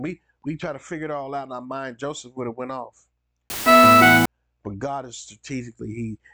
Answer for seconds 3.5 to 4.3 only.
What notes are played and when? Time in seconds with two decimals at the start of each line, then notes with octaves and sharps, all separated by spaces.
3.66 B3 E5
3.83 A2
4.01 E3 F#5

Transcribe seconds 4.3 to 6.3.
but God is strategically he